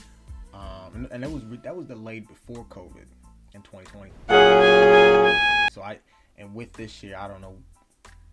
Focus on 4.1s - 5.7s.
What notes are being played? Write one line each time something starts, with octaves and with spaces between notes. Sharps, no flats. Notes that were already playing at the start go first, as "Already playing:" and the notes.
A#2 F#3 C#4 G#4 F#5
G#5
G#5
G#5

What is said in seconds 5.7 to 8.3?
So I and with this year, I don't know.